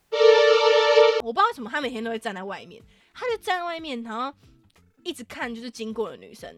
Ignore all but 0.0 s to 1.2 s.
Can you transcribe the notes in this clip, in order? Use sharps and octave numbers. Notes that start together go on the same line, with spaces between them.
A4 A#4 D5